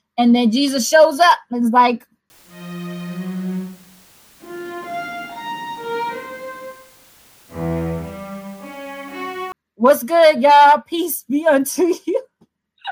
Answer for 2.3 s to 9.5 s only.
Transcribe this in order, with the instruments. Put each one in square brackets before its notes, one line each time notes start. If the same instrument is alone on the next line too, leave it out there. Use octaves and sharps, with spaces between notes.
[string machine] F3 D#5
F#3
[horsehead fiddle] F4
F5
A#5
A#4
C5
[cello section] E2
G3
C#4
F#4